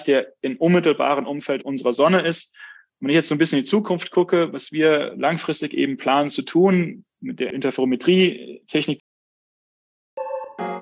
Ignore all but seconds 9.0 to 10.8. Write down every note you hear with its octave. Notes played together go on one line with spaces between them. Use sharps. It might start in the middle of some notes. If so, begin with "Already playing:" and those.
C5 C#5 A5
F#3 A#3 G#4 F5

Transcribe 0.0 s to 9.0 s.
der im unmittelbaren Umfeld unserer Sonne ist. Und wenn ich jetzt so ein bisschen in die Zukunft gucke, was wir langfristig eben planen zu tun, mit der Interferometrie-Technik,